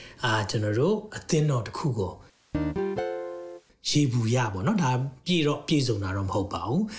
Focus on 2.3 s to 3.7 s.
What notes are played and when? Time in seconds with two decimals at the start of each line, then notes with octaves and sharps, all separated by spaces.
2.55 D#2 D4 D#4 A#4
2.76 G3 F4 G4
2.96 F4 A4 C5 F#5